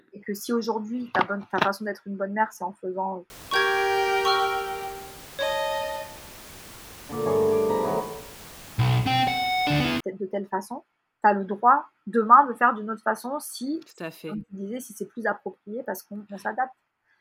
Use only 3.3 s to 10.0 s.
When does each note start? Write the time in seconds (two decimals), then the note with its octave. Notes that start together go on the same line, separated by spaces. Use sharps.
3.51 G4 A#4 G5 C#6 G6 G#6
4.25 C#6 E6 F6
5.39 C#5 D#5 A5
7.09 A#2 D3
7.26 G2 A3 G#4 C#5
7.51 D6
7.69 B2 F3 A#5 B5
7.83 D#3 F#3 A3 B3
8.79 B1
9.06 C4 G5
9.28 F#5
9.67 D2 D4
9.80 B3 E4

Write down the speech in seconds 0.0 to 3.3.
Et que si aujourd'hui, ta, bonne, ta façon d'être une bonne mère, c'est en faisant